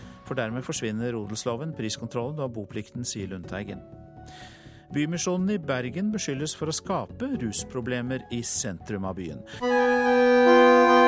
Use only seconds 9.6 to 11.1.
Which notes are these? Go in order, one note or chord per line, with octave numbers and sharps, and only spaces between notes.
B3 B5
G#5
G5
G#5
B3 G5
F4
B3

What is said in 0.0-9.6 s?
for dermed forsvinner odelsloven, priskontrollen og boplikten, sier Lundteigen. Bymisjonen i Bergen beskyldes for å skape rusproblemer i sentrum av byen.